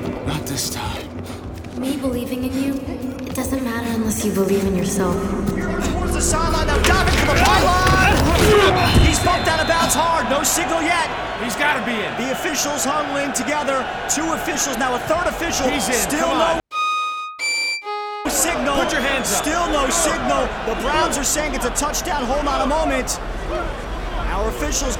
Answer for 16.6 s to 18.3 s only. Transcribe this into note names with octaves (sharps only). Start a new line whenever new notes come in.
D#6
D7
G#4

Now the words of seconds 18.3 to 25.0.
on. signal. Put your hands up. Still no signal. The Browns are saying it's a touchdown. Hold on a moment. Our officials